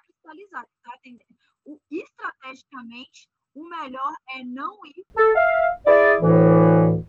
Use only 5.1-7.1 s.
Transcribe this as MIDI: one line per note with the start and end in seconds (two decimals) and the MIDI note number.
5.17 5.29 69
5.35 5.67 76
5.35 5.67 77
5.86 6.14 64
5.86 6.14 68
5.86 6.14 74
6.21 6.97 38
6.21 6.97 45
6.21 6.97 52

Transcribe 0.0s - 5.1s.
cristalizado. Tá? O, estrategicamente, o melhor é não ir